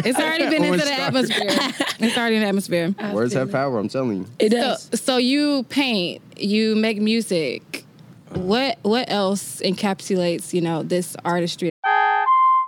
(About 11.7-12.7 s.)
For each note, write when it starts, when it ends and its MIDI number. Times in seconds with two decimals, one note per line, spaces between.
11.85 12.24 68
11.85 12.24 79
11.85 12.24 81
12.26 12.62 84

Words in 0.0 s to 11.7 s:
it's already been Orange into the scarf. atmosphere. It's already in the atmosphere. Words have power. I'm telling you. It So, does. so you paint, you make music. What what else encapsulates you know this artistry